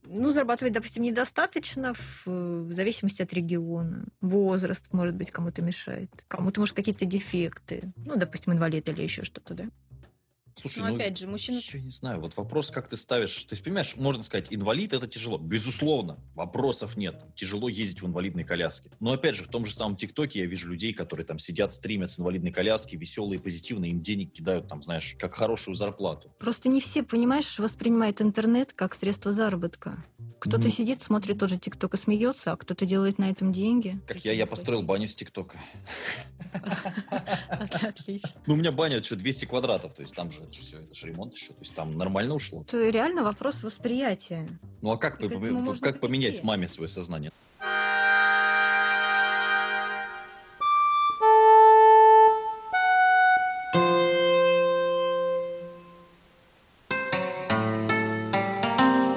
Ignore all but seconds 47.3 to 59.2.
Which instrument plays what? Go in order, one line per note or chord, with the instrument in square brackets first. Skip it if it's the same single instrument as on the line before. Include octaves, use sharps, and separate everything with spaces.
[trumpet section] G#3 F#4 A#4 G5
[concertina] D6
A4
F#5
[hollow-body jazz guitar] F3 [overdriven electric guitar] C5
[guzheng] C5
F#3
A2
A4
G3
A#3
C4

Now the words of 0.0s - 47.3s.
Ну, зарабатывать, допустим, недостаточно в, в зависимости от региона. Возраст, может быть, кому-то мешает. Кому-то, может, какие-то дефекты. Ну, допустим, инвалид или еще что-то, да? Слушай, Но ну, опять же, мужчина... Я не знаю, вот вопрос, как ты ставишь... То есть, понимаешь, можно сказать, инвалид– это тяжело. Безусловно, вопросов нет. Тяжело ездить в инвалидной коляске. Но, опять же, в том же самом ТикТоке я вижу людей, которые там сидят, стримят с инвалидной коляски, веселые, позитивные, им денег кидают, там, знаешь, как хорошую зарплату. Просто не все, понимаешь, воспринимают интернет как средство заработка. Кто-то mm. сидит, смотрит тоже ТикТок и смеется, а кто-то делает на этом деньги. Как я, я построил баню с ТикТока. Отлично. Ну, у меня баня, что, 200 квадратов, то есть там же все, это же ремонт еще, то есть там нормально ушло. Это реально вопрос восприятия. Ну, а как, как поменять маме свое сознание?